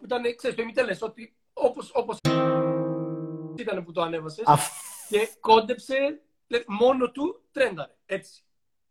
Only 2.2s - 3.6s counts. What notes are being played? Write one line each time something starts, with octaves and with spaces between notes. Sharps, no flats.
D#3 E3 C4 D#4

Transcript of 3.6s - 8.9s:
ήταν που το ανέβασες. και κόντεψε μόνο του trendαρε, έτσι.